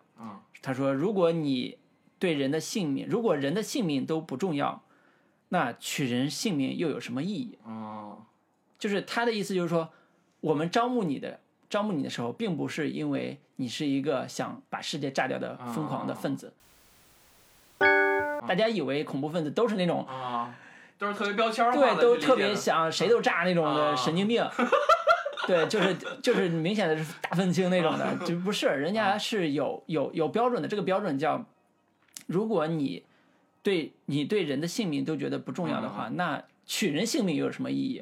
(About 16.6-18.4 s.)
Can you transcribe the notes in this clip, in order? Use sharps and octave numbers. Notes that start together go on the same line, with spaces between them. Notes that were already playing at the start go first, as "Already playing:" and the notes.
D4 G4 G#6 C#7